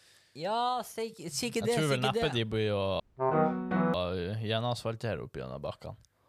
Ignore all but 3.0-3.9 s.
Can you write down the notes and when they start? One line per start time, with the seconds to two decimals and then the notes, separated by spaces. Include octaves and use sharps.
3.19 C3
3.31 D#3 F#3 B3 F#4
3.70 E3 F#3 B3 F#4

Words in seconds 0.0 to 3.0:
Ja, sikkert Jeg det. tror vel neppe de blir å